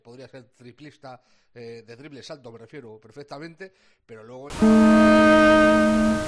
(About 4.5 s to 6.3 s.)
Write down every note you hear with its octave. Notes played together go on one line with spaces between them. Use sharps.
A3 D#4